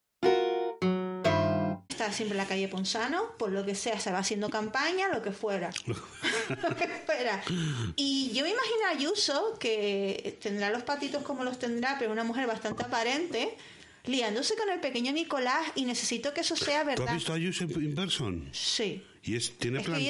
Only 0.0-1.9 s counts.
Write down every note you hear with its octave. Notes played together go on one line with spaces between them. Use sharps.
F4 F#4 A#4
F#3
G2 D#3 G3 F4 C5 E5